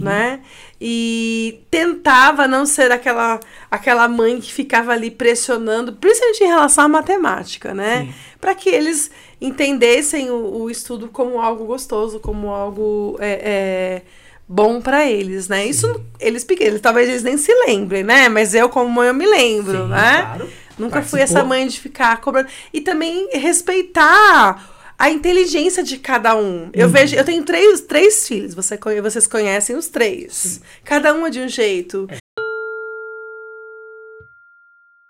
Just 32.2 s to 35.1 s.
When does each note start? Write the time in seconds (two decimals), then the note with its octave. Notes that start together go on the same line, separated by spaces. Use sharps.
32.37 A4 F6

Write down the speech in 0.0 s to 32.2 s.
né? E tentava não ser aquela, aquela mãe que ficava ali pressionando, principalmente em relação à matemática, né? Sim. Para que eles entendessem o, o estudo como algo gostoso, como algo é, é, bom para eles, né? Isso eles pequenos, talvez eles nem se lembrem, né? Mas eu como mãe eu me lembro, Sim, né? claro. Nunca fui Participou. essa mãe de ficar cobrando e também respeitar a inteligência de cada um. Eu Uhum. vejo, eu tenho três, três filhos, você, vocês conhecem os três. Cada um é de um jeito.